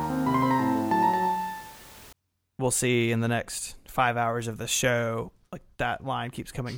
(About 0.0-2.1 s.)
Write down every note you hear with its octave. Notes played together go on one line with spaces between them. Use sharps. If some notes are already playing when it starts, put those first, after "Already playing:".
Already playing: D#2 A#5
C4
C3 B5
C6
C4 B5
A#5
A2 A5
A2
F#3 A5
F#3 A#5
A5